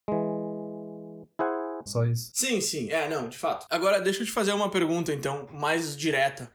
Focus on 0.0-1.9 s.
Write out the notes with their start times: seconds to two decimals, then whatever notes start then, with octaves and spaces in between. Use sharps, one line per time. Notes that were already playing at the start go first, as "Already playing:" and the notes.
0.08 E3 G#3
1.39 E4 G#4 C5 F#5 G#5